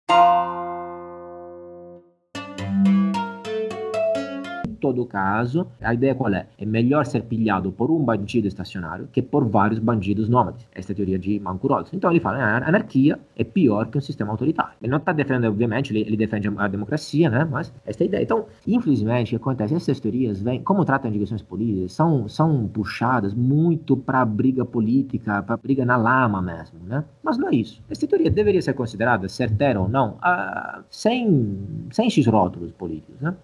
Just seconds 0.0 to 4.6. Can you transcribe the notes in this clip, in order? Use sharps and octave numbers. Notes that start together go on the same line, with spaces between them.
F2 F3 F5 A#5
D4
G2
E3
A#4
A3
F#4
E5
C#4
F4